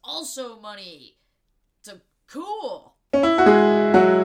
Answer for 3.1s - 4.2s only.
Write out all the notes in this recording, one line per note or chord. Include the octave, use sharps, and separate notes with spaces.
C#4
E4
F#4
G#3 G#4
F#3 F#4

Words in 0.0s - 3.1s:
also money. So cool.